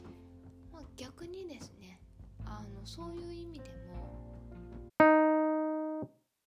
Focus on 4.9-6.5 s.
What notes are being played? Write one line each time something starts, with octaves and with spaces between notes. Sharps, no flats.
D#4